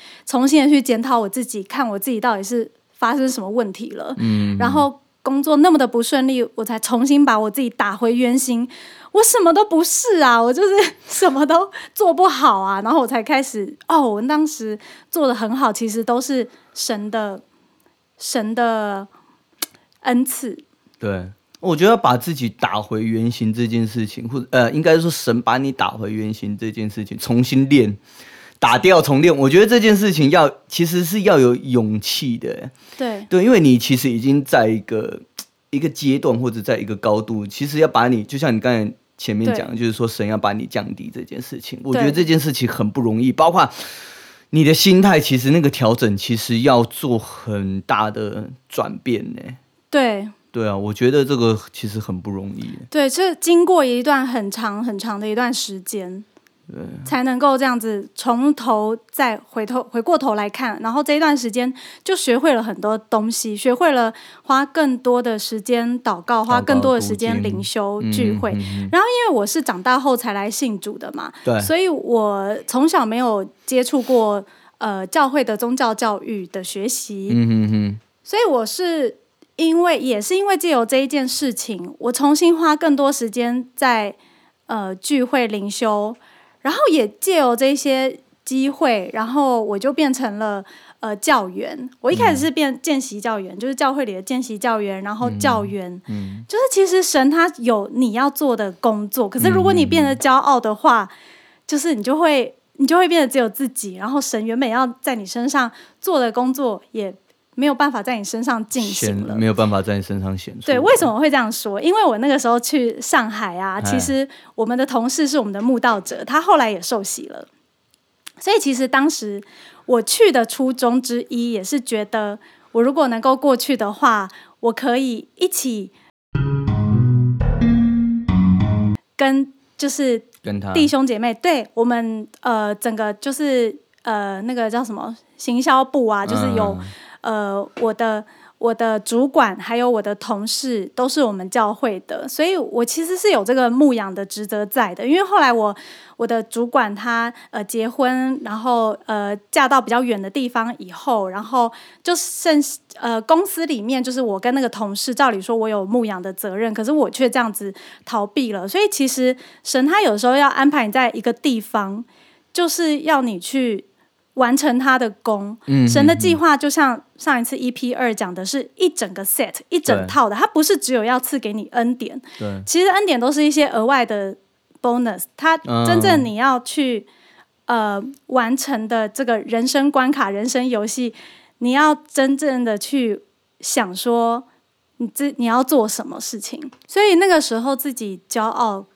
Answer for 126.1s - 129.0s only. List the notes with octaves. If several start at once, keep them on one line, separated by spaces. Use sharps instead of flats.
C#3
G#2
B2
D#1
A#3
F#2
G#2